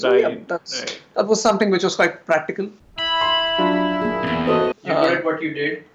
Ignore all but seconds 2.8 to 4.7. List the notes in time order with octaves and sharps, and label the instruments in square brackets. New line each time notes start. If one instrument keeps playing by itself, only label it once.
[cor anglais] E4 [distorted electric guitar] B5
[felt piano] C6
F#3 D4 F4
[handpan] A#3 G#4
[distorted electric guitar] B1 E2 [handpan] C4
[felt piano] F#4 A4 C5 [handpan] B4 [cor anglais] D#5